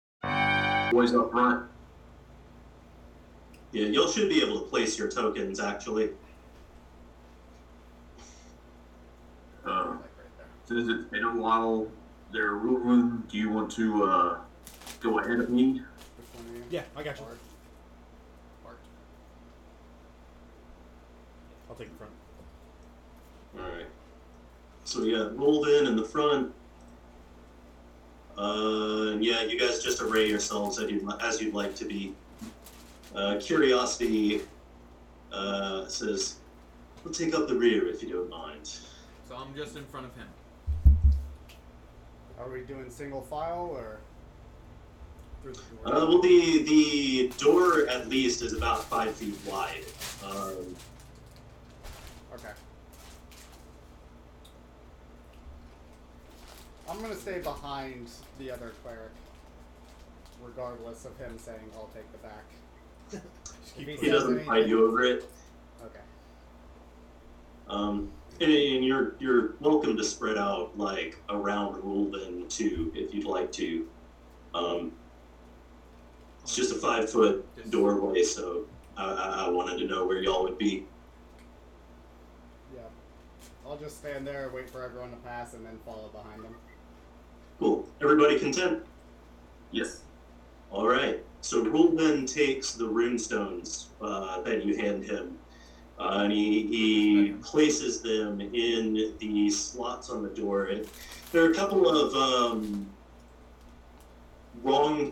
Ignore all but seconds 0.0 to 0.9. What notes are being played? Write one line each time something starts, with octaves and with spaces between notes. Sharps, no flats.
G1 F#5 G5